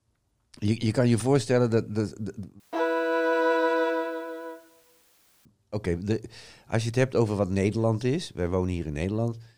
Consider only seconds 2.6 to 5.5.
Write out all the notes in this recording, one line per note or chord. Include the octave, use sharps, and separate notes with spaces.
E4 B4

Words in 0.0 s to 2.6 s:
je, je kan je voorstellen dat. dat, dat-